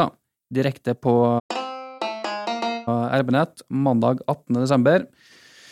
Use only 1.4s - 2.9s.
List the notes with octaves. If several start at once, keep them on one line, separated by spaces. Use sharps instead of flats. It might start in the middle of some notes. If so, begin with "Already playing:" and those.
B3
C4
A3
G#3
A#3
A#3